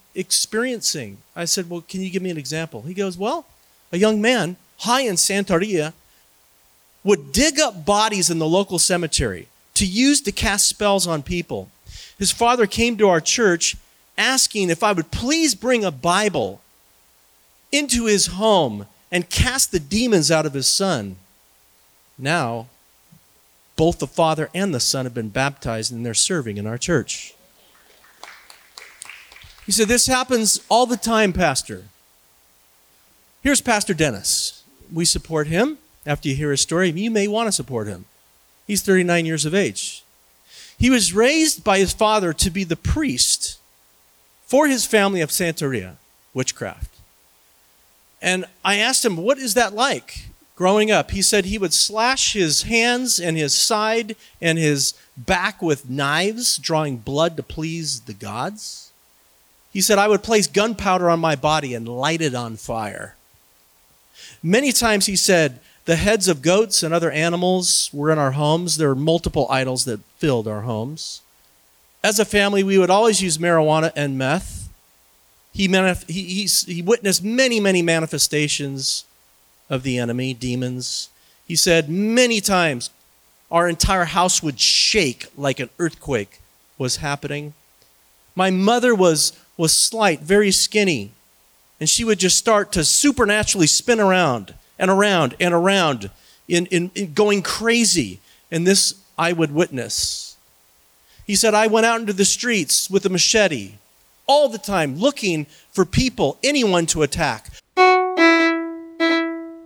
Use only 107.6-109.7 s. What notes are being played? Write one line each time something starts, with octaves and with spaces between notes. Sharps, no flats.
F#4
E4
E4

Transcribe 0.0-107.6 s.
experiencing. I said, Well, can you give me an example? He goes, Well, a young man high in Santeria would dig up bodies in the local cemetery to use to cast spells on people. His father came to our church asking if I would please bring a Bible into his home and cast the demons out of his son. Now, both the father and the son have been baptized and they're serving in our church. He said, This happens all the time, Pastor. Here's Pastor Dennis. We support him. After you hear his story, you may want to support him. He's 39 years of age. He was raised by his father to be the priest for his family of Santeria, witchcraft. And I asked him, What is that like growing up? He said he would slash his hands and his side and his back with knives, drawing blood to please the gods. He said, I would place gunpowder on my body and light it on fire. Many times he said, the heads of goats and other animals were in our homes. There were multiple idols that filled our homes. As a family, we would always use marijuana and meth. He, manif- he, he, witnessed many, many manifestations of the enemy, demons. He said many times our entire house would shake like an earthquake was happening. My mother was, was slight, very skinny, and she would just start to supernaturally spin around and around and around in, in, in going crazy. And this I would witness. He said, I went out into the streets with a machete all the time looking for people, anyone to attack.